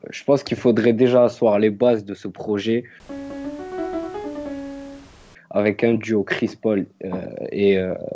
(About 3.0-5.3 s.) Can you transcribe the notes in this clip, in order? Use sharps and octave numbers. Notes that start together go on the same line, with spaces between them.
C#4
C#4
D4
F#4
F#4
E4
F#4
E4
F#4
G#4
D4
D4
C#4